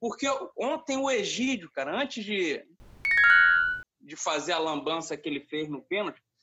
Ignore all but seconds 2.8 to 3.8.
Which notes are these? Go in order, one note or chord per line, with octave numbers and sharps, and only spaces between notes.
C#7
A#6
G#6
F6
F#6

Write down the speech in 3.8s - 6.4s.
de fazer a lambança que ele fez no pênalti,